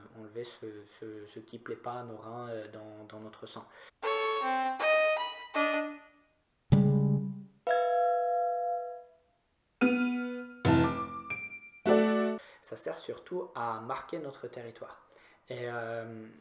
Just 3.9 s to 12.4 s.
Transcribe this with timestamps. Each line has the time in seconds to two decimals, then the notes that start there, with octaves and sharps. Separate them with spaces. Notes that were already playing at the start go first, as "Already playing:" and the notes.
4.03 A4 C#5
4.42 C4
4.79 D#5
5.18 B5
5.54 D4 D#5
6.72 C#3 G3 G#3
7.67 B4 E5 F5 G#6
9.81 B3 F6 D#7
10.65 F1 E3 E4 A5
10.84 D6
11.30 D7
11.86 A3 F#4 A4 D5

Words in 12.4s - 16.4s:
Ça sert surtout à marquer notre territoire. Et